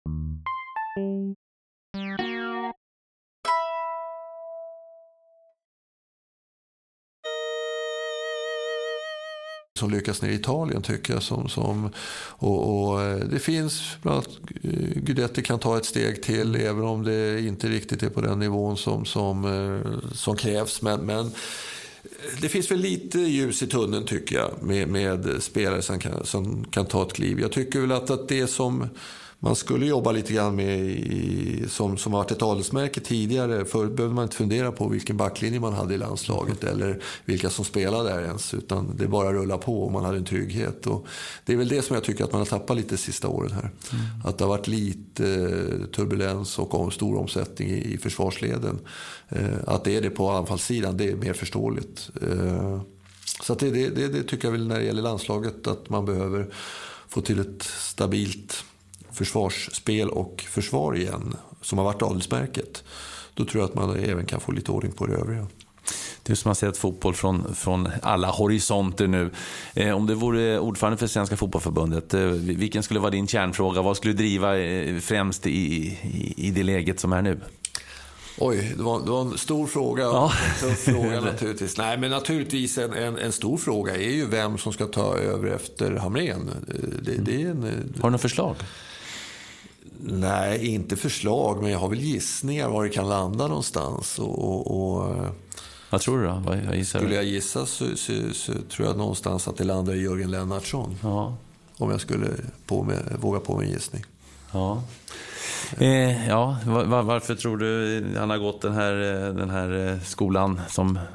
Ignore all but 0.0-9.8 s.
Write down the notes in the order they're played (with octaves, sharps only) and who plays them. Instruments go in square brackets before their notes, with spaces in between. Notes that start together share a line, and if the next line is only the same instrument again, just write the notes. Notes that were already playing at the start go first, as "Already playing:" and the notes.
[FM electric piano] D#2
C6
A5
G3
[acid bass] G3
[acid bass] A#3 [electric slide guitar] F#4
[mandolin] E5 B5
[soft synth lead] A#4 [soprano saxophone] D#5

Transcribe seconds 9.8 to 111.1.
som lyckas ner i Italien tycker jag. Som, som, och, och eh, det finns bland annat uh, Guidetti kan ta ett steg till även om det inte riktigt är på den nivån som, som, som krävs. Men, men det finns väl lite ljus i tunneln tycker jag med, med spelare som kan, som kan ta ett kliv. Jag tycker väl att, att det som man skulle jobba lite grann med, i, som, som varit ett adelsmärke tidigare. Förut behövde man inte fundera på vilken backlinje man hade i landslaget eller vilka som spelade där ens. Utan det bara rulla på och man hade en trygghet. Och det är väl det som jag tycker att man har tappat lite de sista åren här. Mm. Att det har varit lite eh, turbulens och stor omsättning i, i försvarsleden. Eh, att det är det på anfallssidan, det är mer förståeligt. Eh, så det, det, det, tycker jag väl när det gäller landslaget att man behöver få till ett stabilt försvarsspel och försvar igen, som har varit adelsmärket, då tror jag att man även kan få lite ordning på det övriga. Du som har sett fotboll från, från alla horisonter nu. Eh, om du vore ordförande för Svenska Fotbollförbundet, eh, vilken skulle vara din kärnfråga? Vad skulle du driva eh, främst i, i, i det läget som är nu? Oj, det var, det var en stor fråga. Ja. En tuff fråga naturligtvis. Nej, men naturligtvis en, en, en, stor fråga är ju vem som ska ta över efter Hamrén. Det, det är en, Har du något förslag? Nej, inte förslag, men jag har väl gissningar var det kan landa någonstans. Och, och, och vad tror du då? Vad gissar skulle jag gissa så, så, så, tror jag någonstans att det landar i Jörgen Lennartsson. Ja. Om jag skulle på med, våga på mig en gissning. Ja. Eh, ja, var, varför tror du han har gått den här, den här eh, skolan som,